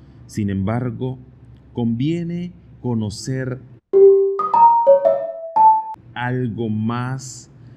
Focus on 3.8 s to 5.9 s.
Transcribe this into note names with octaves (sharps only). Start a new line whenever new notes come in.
G4
D#6
A#5
C#5
E5
A5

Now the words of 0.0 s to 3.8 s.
Sin embargo, conviene conocer